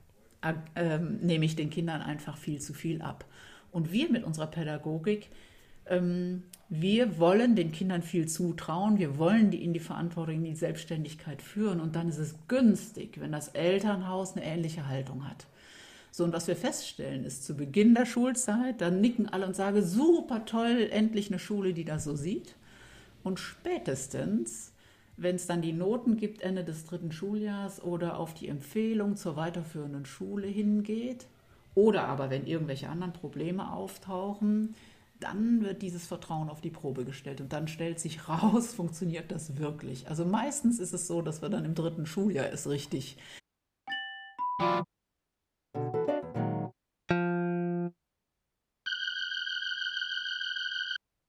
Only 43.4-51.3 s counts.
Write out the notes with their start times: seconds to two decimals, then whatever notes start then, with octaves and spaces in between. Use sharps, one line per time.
43.87 G5 A6 F#7
44.39 B5
44.60 E3 F#3 F4 D5 G5 B5 D6
45.74 B2 D3
45.94 E3 F#4 A4
46.07 D4 F#4 D5 D#5 F5
46.22 E2
46.34 A#2 D#3 F#3 G#3
47.11 F3
48.86 F#6 G6